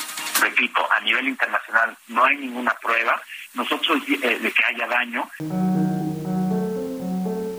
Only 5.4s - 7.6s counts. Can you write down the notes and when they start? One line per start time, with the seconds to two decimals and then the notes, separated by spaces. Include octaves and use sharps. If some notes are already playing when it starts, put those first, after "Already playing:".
Already playing: D#3
5.50 F#3
5.75 D#3
6.00 D#3
6.25 F#3
6.51 A3
6.76 C4
7.00 F#3
7.25 A3